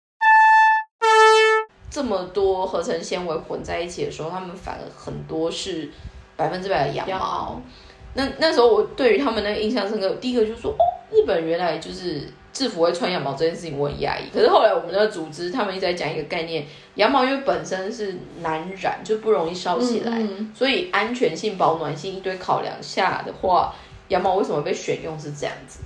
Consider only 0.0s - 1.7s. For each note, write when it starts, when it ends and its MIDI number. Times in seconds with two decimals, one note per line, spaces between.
0.22 0.77 81
1.03 1.60 69